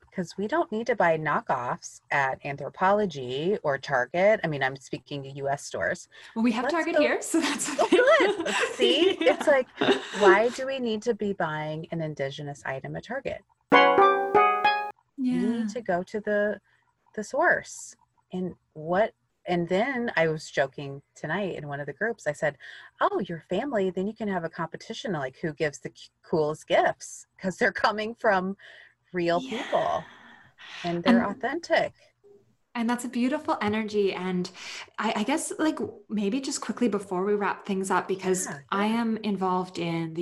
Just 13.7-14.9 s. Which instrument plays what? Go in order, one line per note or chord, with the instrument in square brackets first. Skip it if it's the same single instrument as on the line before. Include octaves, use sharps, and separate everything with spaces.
[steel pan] C#4 B4 C#5 F#5 C6
G4 D6
G#4 F#5
G#5